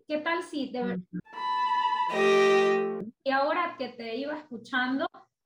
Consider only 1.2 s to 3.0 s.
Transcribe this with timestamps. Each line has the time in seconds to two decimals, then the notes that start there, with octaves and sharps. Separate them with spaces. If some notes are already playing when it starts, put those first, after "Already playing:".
1.30 A5 B5
2.11 F3 A3 G4 D#5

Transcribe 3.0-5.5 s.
y ahora que te iba escuchando,